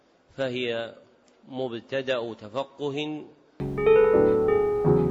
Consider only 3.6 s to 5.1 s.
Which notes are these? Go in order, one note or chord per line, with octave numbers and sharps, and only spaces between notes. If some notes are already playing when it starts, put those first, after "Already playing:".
Already playing: C#2 C#3 F#3
G#4
A4
B4
A4
A2 F#3 B3 D4
G#4
E2 C#3 F#3